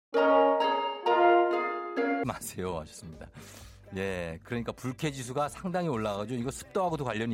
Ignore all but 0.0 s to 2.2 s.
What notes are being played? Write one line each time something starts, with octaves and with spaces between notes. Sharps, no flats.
C#4 A#4 D#5 A#5
G#4 C#5 A#5
F4 A#4 D#5 A#5
F4 G#4 F5
C#4 A#4 C#5 F5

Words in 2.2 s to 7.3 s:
마세요 하셨습니다. 예, 그러니까 불쾌 지수가 상당히 올라가죠. 이거 습도하고도 관련이